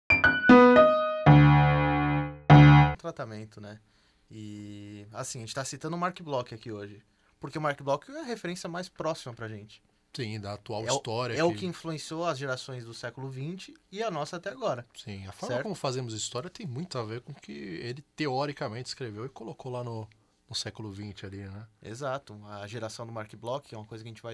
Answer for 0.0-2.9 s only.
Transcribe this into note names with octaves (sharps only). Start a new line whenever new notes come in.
D7
F#6
B3
D#5
D2
D2